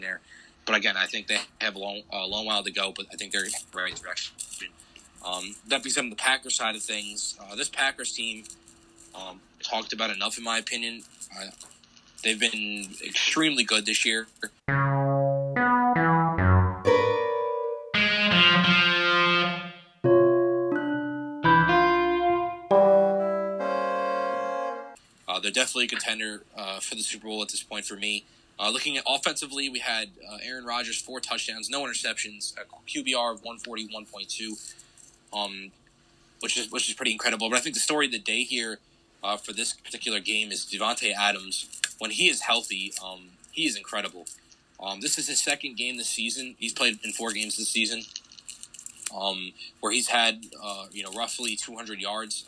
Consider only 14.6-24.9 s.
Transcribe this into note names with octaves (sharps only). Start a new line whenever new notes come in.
C#3
B3
E3
F#2
A#4 B4 C#5 D5
G#3
F3
F3
C3 F4 C#5
D4 F#6
C2 E3 B5 G6
F4
E3 G3 F#4 D5
E4
A#3 C#4 C5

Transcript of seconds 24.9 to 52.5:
Uh, they're definitely a contender uh, for the Super Bowl at this point for me. Uh, looking at offensively, we had uh, Aaron Rodgers four touchdowns, no interceptions, a QBR of one forty one point two, um, which is which is pretty incredible. But I think the story of the day here for this particular game is Davante Adams. When he is healthy, um, he is incredible. Um, this is his second game this season. He's played in four games this season, um, where he's had uh, you know roughly 200 yards.